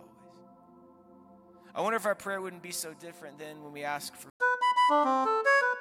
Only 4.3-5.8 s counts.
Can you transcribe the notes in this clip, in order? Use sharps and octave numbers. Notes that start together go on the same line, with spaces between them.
B4
B5
B5
D4
C4
A4
C#5
B4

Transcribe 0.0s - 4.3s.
always. I wonder if our prayer wouldn't be so different then when we ask for